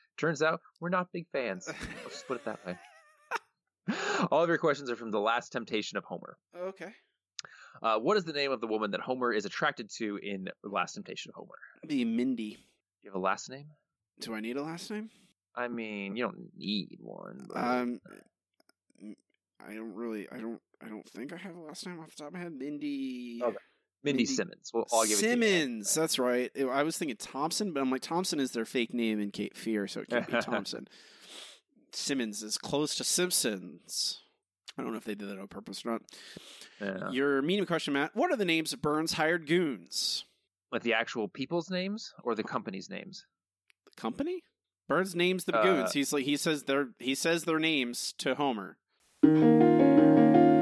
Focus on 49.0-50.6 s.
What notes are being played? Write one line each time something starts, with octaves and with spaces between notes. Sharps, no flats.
D#3
A#3
F4
C#4
D#3
A#3
F4